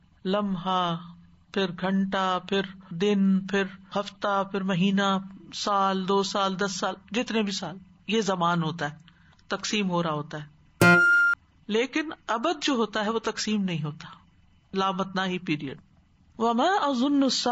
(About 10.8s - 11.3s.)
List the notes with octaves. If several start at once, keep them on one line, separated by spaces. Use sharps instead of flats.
F3 F6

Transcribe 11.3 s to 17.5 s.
لیکن ابد جو ہوتا ہے وہ تقسیم نہیں ہوتا۔ لامت نہ ہی پیریڈ۔ وہ میں ازن